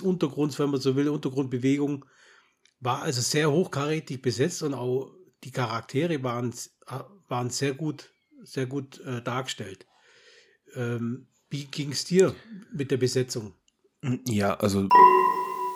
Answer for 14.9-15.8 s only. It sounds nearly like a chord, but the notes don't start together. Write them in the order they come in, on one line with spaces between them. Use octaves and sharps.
B5 F4 F#4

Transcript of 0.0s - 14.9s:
Untergrunds, wenn man so will, Untergrundbewegung, war also sehr hochkarätig besetzt und auch die Charaktere waren, waren sehr gut, sehr gut äh, dargestellt. Ähm, wie ging es dir mit der Besetzung? Ja, also